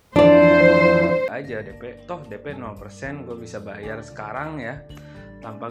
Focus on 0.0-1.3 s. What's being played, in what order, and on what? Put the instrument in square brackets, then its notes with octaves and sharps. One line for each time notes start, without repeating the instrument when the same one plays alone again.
[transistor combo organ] F2 E3 [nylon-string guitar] D4 D5 [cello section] C5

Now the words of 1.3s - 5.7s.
aja DP toh DP 0% gue bisa bayar sekarang ya tanpa